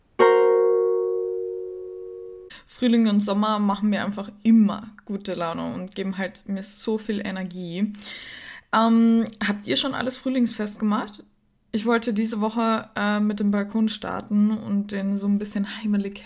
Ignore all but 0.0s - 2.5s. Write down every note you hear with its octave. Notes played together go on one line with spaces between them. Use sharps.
F#4 A#4 C5 A#5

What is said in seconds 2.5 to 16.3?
Frühling und Sommer machen mir einfach immer gute Laune und geben halt mir so viel Energie. Ähm, habt ihr schon alles frühlingsfest gemacht? Ich wollte diese Woche äh, mit dem Balkon starten und den so ein bisschen heimelig